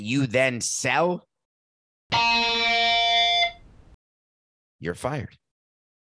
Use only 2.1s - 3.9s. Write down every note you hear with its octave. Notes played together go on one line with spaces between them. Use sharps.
F5 A#5